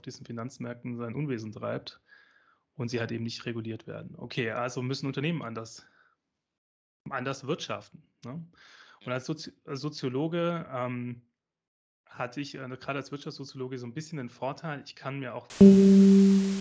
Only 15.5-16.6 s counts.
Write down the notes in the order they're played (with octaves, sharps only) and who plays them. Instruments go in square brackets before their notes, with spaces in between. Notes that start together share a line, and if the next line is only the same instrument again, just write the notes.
[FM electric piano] G3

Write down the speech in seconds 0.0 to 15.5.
diesen Finanzmärkten sein Unwesen treibt und sie halt eben nicht reguliert werden. Okay, also müssen Unternehmen anders, anders wirtschaften. Ne? Und als, Sozi als Soziologe ähm, hatte ich äh, gerade als Wirtschaftssoziologe so ein bisschen den Vorteil, ich kann mir auch